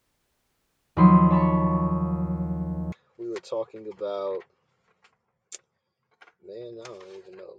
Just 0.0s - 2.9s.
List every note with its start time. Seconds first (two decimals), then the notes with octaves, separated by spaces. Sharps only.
0.97 D#2 F3 F#3 C#5 B5 C6
1.30 C#5 A5 B5 C#6